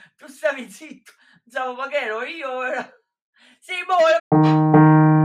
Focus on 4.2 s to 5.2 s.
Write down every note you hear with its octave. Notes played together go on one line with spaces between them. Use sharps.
D#3
D#3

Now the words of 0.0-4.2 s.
Tu stavi zitto, pensavo, ma che ero io? Era... Simone,